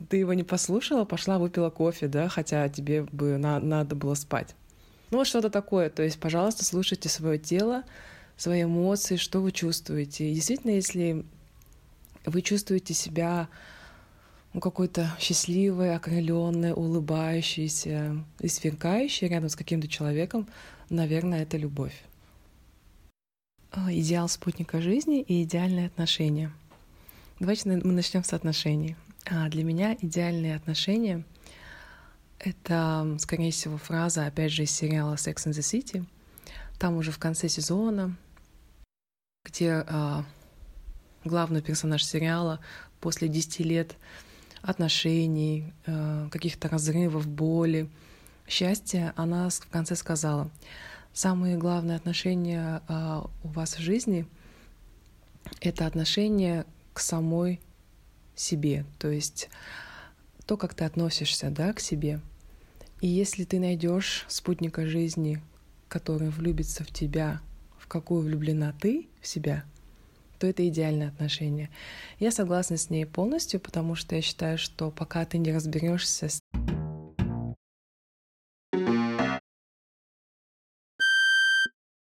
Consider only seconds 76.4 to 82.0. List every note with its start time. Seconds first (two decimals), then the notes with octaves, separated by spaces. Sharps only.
76.54 A#1
76.68 D#2 D#3
77.19 A#1 D3
78.73 F#3
78.87 A#2
79.19 C2
81.00 G6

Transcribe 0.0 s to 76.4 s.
Ты его не послушала, пошла выпила кофе, да, хотя тебе бы на, надо было спать. Ну, вот что-то такое. То есть, пожалуйста, слушайте свое тело, свои эмоции, что вы чувствуете. И действительно, если вы чувствуете себя ну, какой-то счастливой, окрыленной, улыбающейся и сверкающей рядом с каким-то человеком, наверное, это любовь. А, идеал спутника жизни и идеальные отношения. Давайте мы начнем с отношений. А для меня идеальные отношения это, скорее всего, фраза, опять же, из сериала Sex and the City. Там уже в конце сезона, где а, главный персонаж сериала после 10 лет отношений, а, каких-то разрывов, боли, счастья, она в конце сказала, самые главные отношения а, у вас в жизни— это отношение к самой себе, то есть то, как ты относишься да, к себе— и если ты найдешь спутника жизни, который влюбится в тебя, в какую влюблена ты в себя, то это идеальное отношение. Я согласна с ней полностью, потому что я считаю, что пока ты не разберешься с